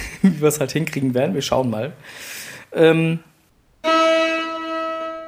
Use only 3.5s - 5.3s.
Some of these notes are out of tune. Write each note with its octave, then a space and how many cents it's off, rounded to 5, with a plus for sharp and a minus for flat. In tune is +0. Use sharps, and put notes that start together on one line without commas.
E4 -25
E4 -30